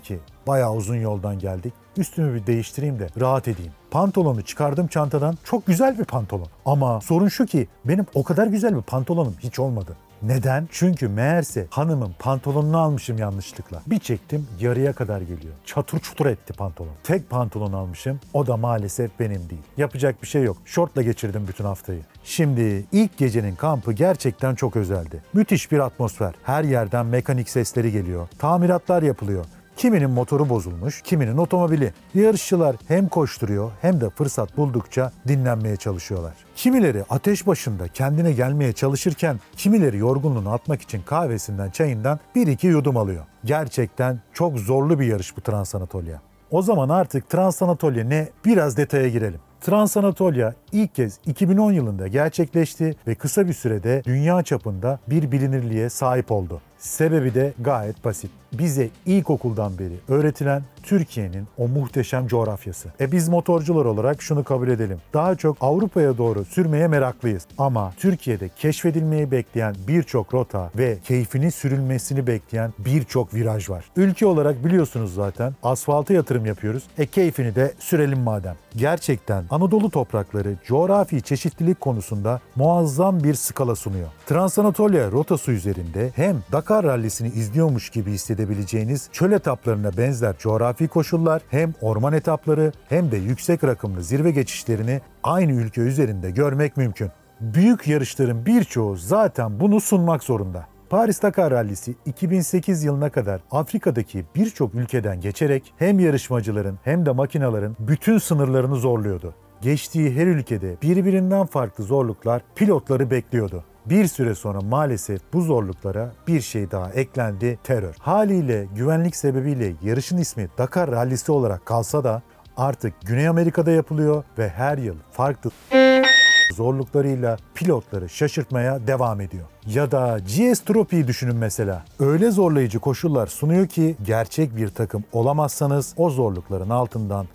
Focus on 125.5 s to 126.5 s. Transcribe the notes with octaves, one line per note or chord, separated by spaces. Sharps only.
C4
A#6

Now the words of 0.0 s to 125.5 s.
ki bayağı uzun yoldan geldik. Üstümü bir değiştireyim de rahat edeyim. Pantolonu çıkardım çantadan. Çok güzel bir pantolon. Ama sorun şu ki benim o kadar güzel bir pantolonum hiç olmadı. Neden? Çünkü meğerse hanımın pantolonunu almışım yanlışlıkla. Bir çektim yarıya kadar geliyor. Çatır çutur etti pantolon. Tek pantolon almışım o da maalesef benim değil. Yapacak bir şey yok. Şortla geçirdim bütün haftayı. Şimdi ilk gecenin kampı gerçekten çok özeldi. Müthiş bir atmosfer. Her yerden mekanik sesleri geliyor. Tamiratlar yapılıyor. Kiminin motoru bozulmuş, kiminin otomobili. Yarışçılar hem koşturuyor hem de fırsat buldukça dinlenmeye çalışıyorlar. Kimileri ateş başında kendine gelmeye çalışırken kimileri yorgunluğunu atmak için kahvesinden çayından bir iki yudum alıyor. Gerçekten çok zorlu bir yarış bu Transanatolya. O zaman artık Transanatolya ne biraz detaya girelim. Transanatolya ilk kez 2010 yılında gerçekleşti ve kısa bir sürede dünya çapında bir bilinirliğe sahip oldu. Sebebi de gayet basit. Bize ilkokuldan beri öğretilen Türkiye'nin o muhteşem coğrafyası. E biz motorcular olarak şunu kabul edelim. Daha çok Avrupa'ya doğru sürmeye meraklıyız. Ama Türkiye'de keşfedilmeyi bekleyen birçok rota ve keyfini sürülmesini bekleyen birçok viraj var. Ülke olarak biliyorsunuz zaten asfalta yatırım yapıyoruz. E keyfini de sürelim madem. Gerçekten Anadolu toprakları coğrafi çeşitlilik konusunda muazzam bir skala sunuyor. Transanatolia rotası üzerinde hem Dakar rallisini izliyormuş gibi hissedebileceğiniz çöl etaplarına benzer coğrafi koşullar hem orman etapları hem de yüksek rakımlı zirve geçişlerini aynı ülke üzerinde görmek mümkün. Büyük yarışların birçoğu zaten bunu sunmak zorunda. Paris Dakar Rallisi 2008 yılına kadar Afrika'daki birçok ülkeden geçerek hem yarışmacıların hem de makinaların bütün sınırlarını zorluyordu. Geçtiği her ülkede birbirinden farklı zorluklar pilotları bekliyordu. Bir süre sonra maalesef bu zorluklara bir şey daha eklendi, terör. Haliyle güvenlik sebebiyle yarışın ismi Dakar Rallisi olarak kalsa da artık Güney Amerika'da yapılıyor ve her yıl farklı